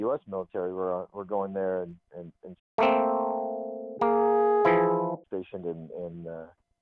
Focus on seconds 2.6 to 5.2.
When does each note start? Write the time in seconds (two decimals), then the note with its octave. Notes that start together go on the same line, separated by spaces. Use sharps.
2.78 A3 A#3 C4
4.01 A#3 G#4
4.65 E3 F3 E4